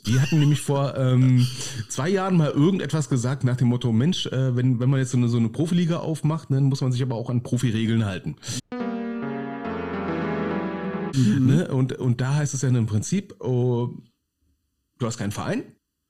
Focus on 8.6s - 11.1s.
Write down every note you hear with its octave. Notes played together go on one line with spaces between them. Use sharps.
B3
G3 A#3
C#3
F2 A3
G3
E3
G#3
F#3 G3
G3
F#3 G#3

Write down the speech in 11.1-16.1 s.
Ne? Und, und da heißt es ja im Prinzip, oh, du hast keinen Verein,